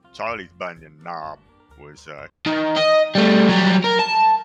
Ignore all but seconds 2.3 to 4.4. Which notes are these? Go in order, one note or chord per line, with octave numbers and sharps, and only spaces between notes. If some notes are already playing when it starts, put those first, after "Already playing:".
D#3
D#5
G3 A3
F#3 G3
A#4
A5